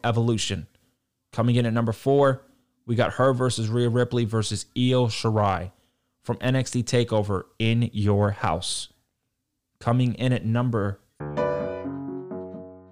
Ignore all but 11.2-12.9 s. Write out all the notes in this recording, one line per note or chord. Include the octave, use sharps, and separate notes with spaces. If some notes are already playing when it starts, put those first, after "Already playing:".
Already playing: D2
F#2 B4 D5
F#2
C#3
F#3
F#2
F#2